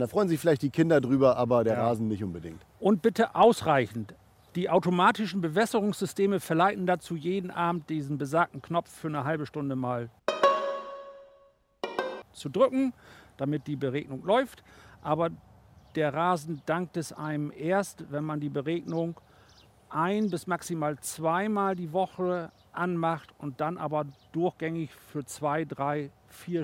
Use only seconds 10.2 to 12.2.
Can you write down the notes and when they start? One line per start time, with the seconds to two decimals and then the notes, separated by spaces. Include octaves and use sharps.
10.28 D#5
10.43 C#5
11.84 A#4
11.99 C5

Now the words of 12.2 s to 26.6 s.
zu drücken, damit die Beregnung läuft. Aber der Rasen dankt es einem erst, wenn man die Beregnung ein bis maximal zweimal die Woche anmacht und dann aber durchgängig für zwei, drei, vier